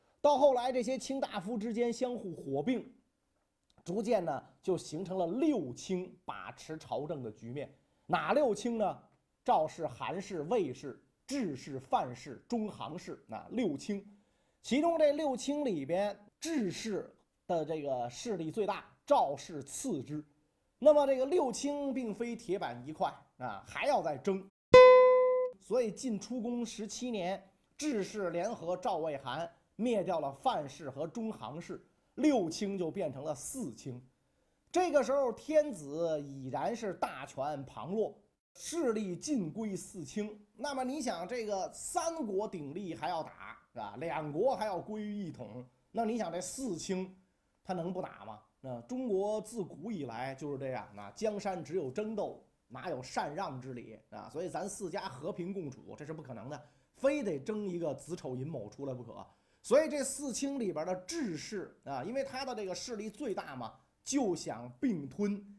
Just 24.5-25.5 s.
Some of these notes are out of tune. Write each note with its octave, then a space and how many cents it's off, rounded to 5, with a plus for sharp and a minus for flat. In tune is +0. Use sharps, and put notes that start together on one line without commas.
B4 +45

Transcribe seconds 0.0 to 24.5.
到后来这些卿大夫之间相互火并，逐渐呢就形成了六卿把持朝政的局面。哪六卿呢？赵氏、韩氏、魏氏、智氏、范氏、中行氏，那六卿。其中这六卿里边，智氏的这个势力最大，赵氏次之。那么这个六卿并非铁板一块啊，还要再争。